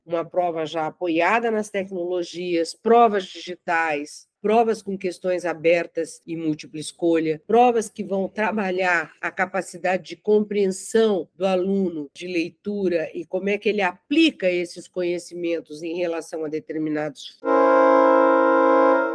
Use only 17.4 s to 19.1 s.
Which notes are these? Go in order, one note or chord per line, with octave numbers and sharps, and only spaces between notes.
C#4 E4 A#4 C5